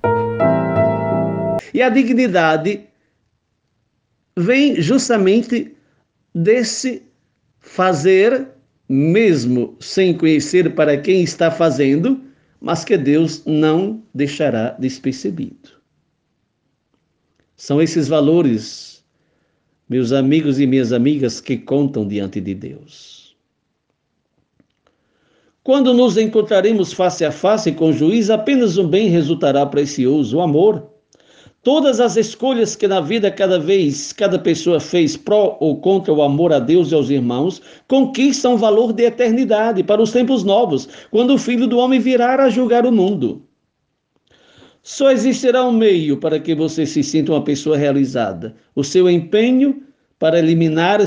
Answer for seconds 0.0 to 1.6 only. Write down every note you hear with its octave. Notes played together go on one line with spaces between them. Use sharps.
A2 A#4
E3 G3 C4 E5
A2 E5
E3 G3 C4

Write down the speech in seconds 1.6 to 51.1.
E a dignidade vem justamente desse fazer, mesmo sem conhecer para quem está fazendo, mas que Deus não deixará despercebido. São esses valores, meus amigos e minhas amigas, que contam diante de Deus. Quando nos encontraremos face a face com o juiz, apenas um bem resultará precioso, o amor. Todas as escolhas que na vida cada vez cada pessoa fez pró ou contra o amor a Deus e aos irmãos conquistam valor de eternidade para os tempos novos, quando o Filho do Homem virar a julgar o mundo. Só existirá um meio para que você se sinta uma pessoa realizada: o seu empenho para eliminar